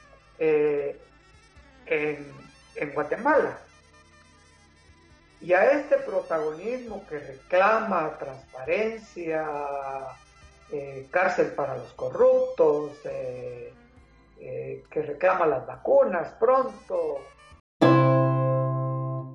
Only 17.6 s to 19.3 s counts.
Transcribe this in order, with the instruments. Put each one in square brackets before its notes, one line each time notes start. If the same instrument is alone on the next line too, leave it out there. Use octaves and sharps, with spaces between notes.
[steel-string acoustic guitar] C3 E4 C5